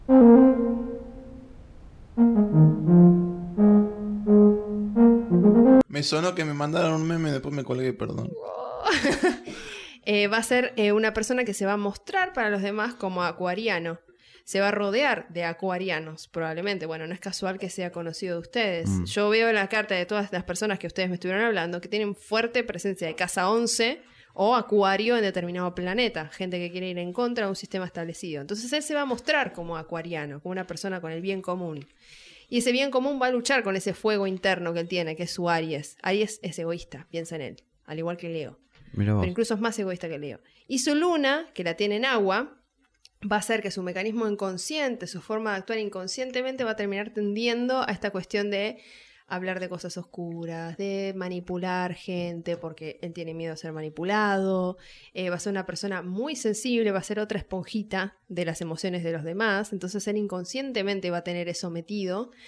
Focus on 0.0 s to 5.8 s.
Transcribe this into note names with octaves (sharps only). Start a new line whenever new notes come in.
C4
A#3
C4
A#3
G#3
D#3
F3
G#3
G#3
A#3
F3
G#3
A#3
C4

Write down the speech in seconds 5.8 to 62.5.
me sonó que me mandaron un meme, después me colgué, perdón. Eh, va a ser eh, una persona que se va a mostrar para los demás como acuariano. Se va a rodear de acuarianos, probablemente. Bueno, no es casual que sea conocido de ustedes. Mm. Yo veo en la carta de todas las personas que ustedes me estuvieron hablando que tienen fuerte presencia de casa 11 o acuario en determinado planeta. Gente que quiere ir en contra de un sistema establecido. Entonces él se va a mostrar como acuariano, como una persona con el bien común. Y ese bien común va a luchar con ese fuego interno que él tiene, que es su Aries. Aries es egoísta, piensa en él, al igual que Leo pero incluso es más egoísta que Leo. Y su luna, que la tiene en agua, va a hacer que su mecanismo inconsciente, su forma de actuar inconscientemente, va a terminar tendiendo a esta cuestión de hablar de cosas oscuras, de manipular gente, porque él tiene miedo a ser manipulado, eh, va a ser una persona muy sensible, va a ser otra esponjita de las emociones de los demás, entonces él inconscientemente va a tener eso metido,